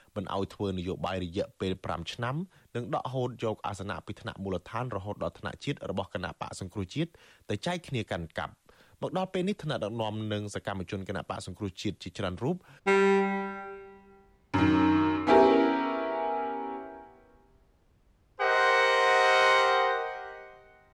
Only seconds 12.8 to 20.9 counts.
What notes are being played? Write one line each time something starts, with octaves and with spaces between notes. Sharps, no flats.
G3
F#2 D#3
B3 C#4 E4 G4 G#4 A#4
G4 A#4 C5 D#5 F#5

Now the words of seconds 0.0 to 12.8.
មិនឲ្យធ្វើនយោបាយរយៈពេល5ឆ្នាំ និងដកហូតយកអាសនៈពីថ្នាក់មូលដ្ឋានរហូតដល់ថ្នាក់ជាតិរបស់គណៈបកសង្គ្រោះជាតិទៅចែកគ្នាកាន់កាប់មកដល់ពេលនេះថ្នាក់ដឹកនាំនិងសកម្មជនគណៈបកសង្គ្រោះជាតិជាច្រើនរូប